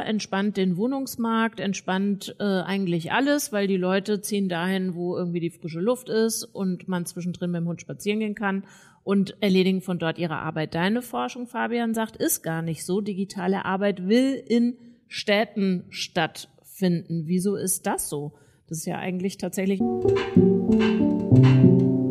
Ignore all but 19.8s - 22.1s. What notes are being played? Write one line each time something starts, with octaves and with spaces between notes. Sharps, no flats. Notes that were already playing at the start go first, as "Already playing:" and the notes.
Already playing: A#3 F#4
G4
F#3
A3
D4
C3
F#3